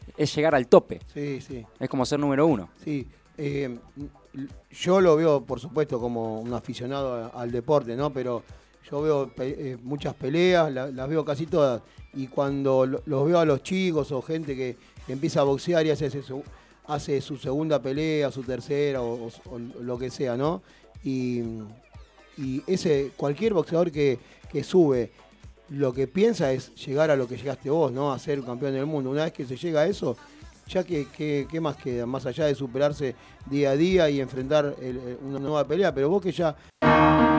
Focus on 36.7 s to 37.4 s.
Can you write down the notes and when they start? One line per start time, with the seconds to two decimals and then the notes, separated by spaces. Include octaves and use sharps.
36.82 D#2 D#3 A#3 D#4
37.18 D#3 A#3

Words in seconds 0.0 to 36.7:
Es llegar al tope. Sí, sí. Es como ser número uno. Sí. eh, yo lo veo, por supuesto, como un aficionado al deporte, ¿no? Pero yo veo pe- eh, muchas peleas, la- las veo casi todas. Y cuando lo- los veo a los chicos o gente que, que empieza a boxear y hace, ese su, hace su segunda pelea, su tercera o, lo que sea, ¿no? Y, y ese cualquier boxeador que, que sube lo que piensa es llegar a lo que llegaste vos, ¿no? A ser campeón del mundo. Una vez que se llega a eso, ya que, que- ¿qué más queda? Más allá de superarse día a día y enfrentar una nueva pelea, pero vos que ya